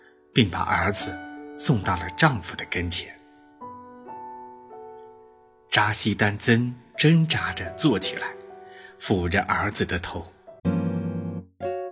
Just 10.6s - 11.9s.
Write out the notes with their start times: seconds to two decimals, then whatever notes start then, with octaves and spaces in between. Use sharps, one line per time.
10.65 G2 E3 F3 A#3 C4 C#4
11.60 F#4 C#5 F5